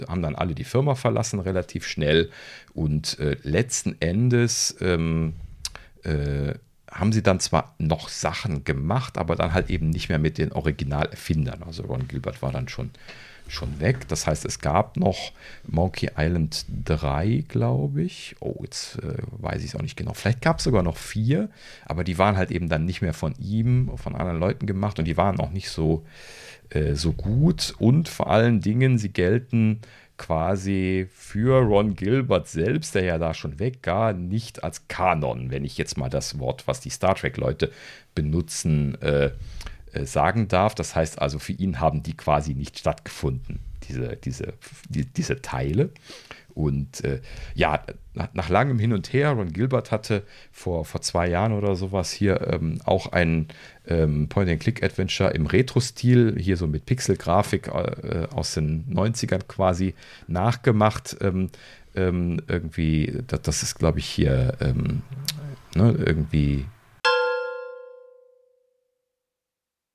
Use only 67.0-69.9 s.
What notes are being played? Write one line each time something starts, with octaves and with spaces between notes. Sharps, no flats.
B4 C5 A5 C6 F6 G#6